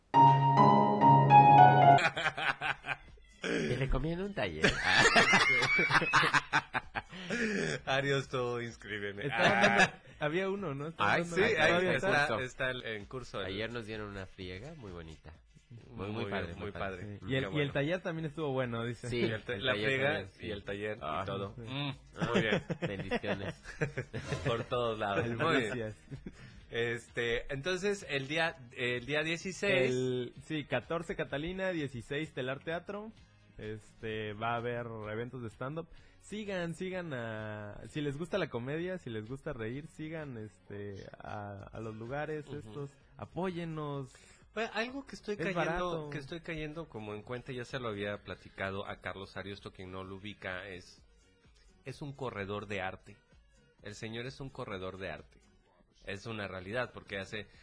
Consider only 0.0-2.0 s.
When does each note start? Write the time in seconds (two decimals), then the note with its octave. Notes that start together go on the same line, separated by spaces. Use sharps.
0.14 C#3 A#5
0.57 G#3 B5
1.01 C#3 A#5
1.30 G#5
1.44 C#3
1.58 F#5
1.82 F5